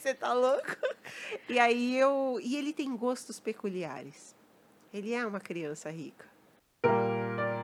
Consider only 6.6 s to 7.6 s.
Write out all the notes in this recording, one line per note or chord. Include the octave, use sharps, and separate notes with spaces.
A#2 G3 A#3 A#4
D5